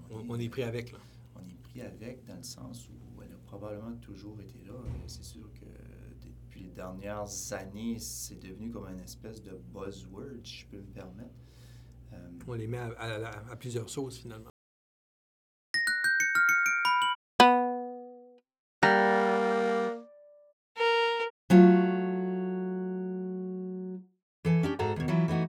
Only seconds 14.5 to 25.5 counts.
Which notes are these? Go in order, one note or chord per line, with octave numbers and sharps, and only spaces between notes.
A#6
F#6
G6
C#7
F6
C#7
D7
B5
F#7
B3
G3 A#3 F#5 A#5
A#4
F#3 A3 F4
E3 A4 G#5
C#4 D4 G4
G#2 F#4 A4 F5 A#5
D#2 B2
E3 F#3 E4 F4
E3 A3 D#4 F#4